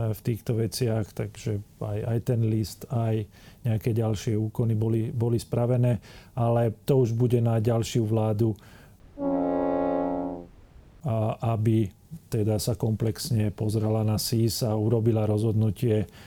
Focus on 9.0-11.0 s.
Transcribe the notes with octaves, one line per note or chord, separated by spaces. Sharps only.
F2 C#4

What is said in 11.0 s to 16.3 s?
aby teda sa komplexne pozrela na SIS a urobila rozhodnutie